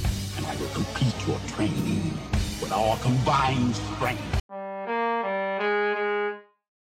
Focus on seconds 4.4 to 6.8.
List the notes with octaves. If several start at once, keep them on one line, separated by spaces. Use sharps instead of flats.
G3
A#3
G3
G#3
G#3